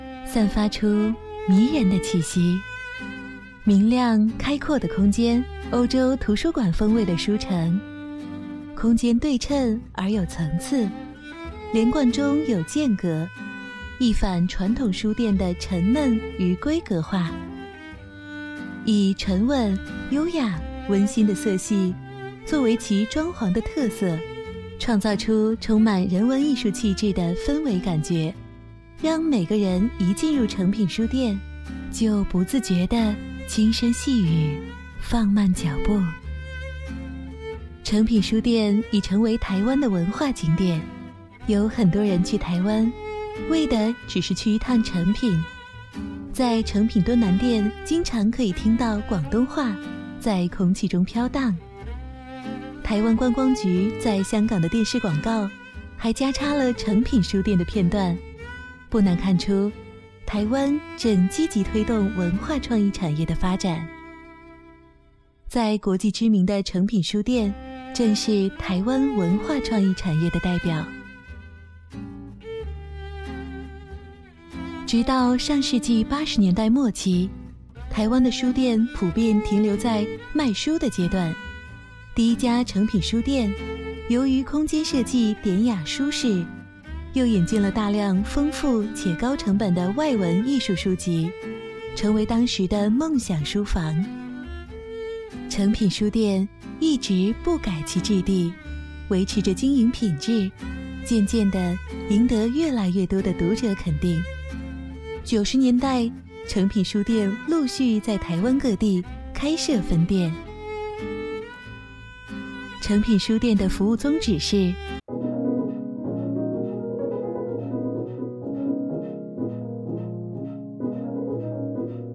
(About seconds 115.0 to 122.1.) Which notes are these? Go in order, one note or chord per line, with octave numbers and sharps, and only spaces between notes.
B2 G#3 G#4 B4
B3 D#4
A#3 C#4
B3
C#3 G#3 B3
D#4
A#2 F3 G#3 A#3 C#4
C#4 F4
D#4 F#4
B2 G#3 F#4 A#4
G#4
A#4
B4
B2 G#3 A#4 C#5
G#4 B4
F4 G#4
G#4 B4
A#2 G#3 F#4 A#4
A#3 C#4
B3 D#4
B3
B2 F#3 B3
B3
C#3 G#3 A#3 C#4
C#4
B3 D#4
C#3 F3 G#3 A#3 C#4
A#2 G#3 B3
A#3
A#2 F3 G#3
C#3 G#3
B2 G#3 B3
A#3 C#4
A#3 C#4
G#4 B4
A#2 G#3 G#4 B4
D#4
A#3 C#4
A#2 F#3 B3
A#3